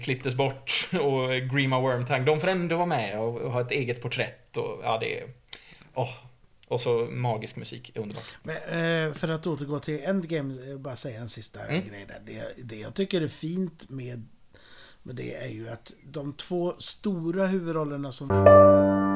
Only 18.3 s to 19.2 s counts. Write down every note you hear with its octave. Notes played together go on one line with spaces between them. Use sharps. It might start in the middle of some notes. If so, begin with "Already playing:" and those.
Already playing: G2 G3 D4
D5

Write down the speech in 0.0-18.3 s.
klipptes bort och Grima Wormtang. De får ändå vara med och, och ha ett eget porträtt. Och, ja, det är... åh. Och så magisk musik, underbart. Men, eh, för att återgå till Endgame, eh, bara säga en sista Mm. grej där. Det, det jag tycker är fint med, med det är ju att de två stora huvudrollerna som